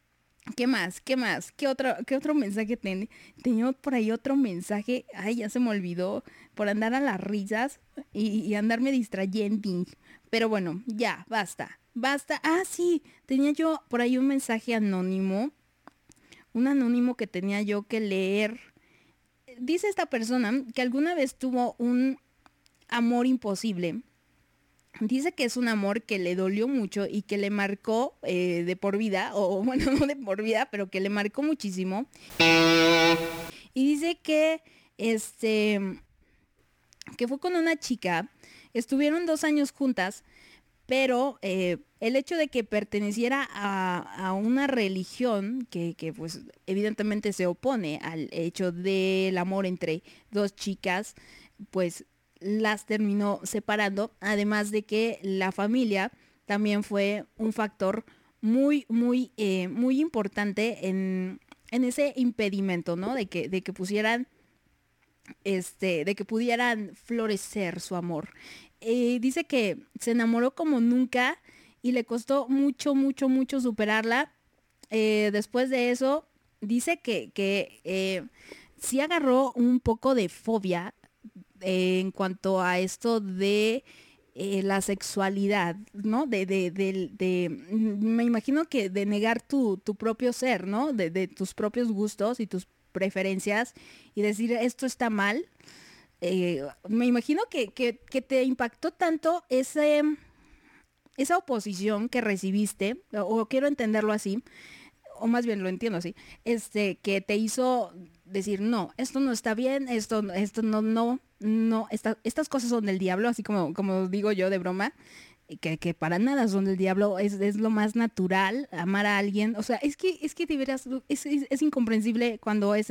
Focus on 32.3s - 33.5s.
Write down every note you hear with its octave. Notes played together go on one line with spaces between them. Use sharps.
E3